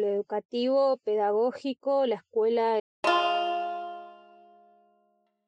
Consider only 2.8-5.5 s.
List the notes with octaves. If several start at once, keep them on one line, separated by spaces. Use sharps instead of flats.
G#3 F4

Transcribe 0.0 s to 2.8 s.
lo educativo, pedagógico, la escuela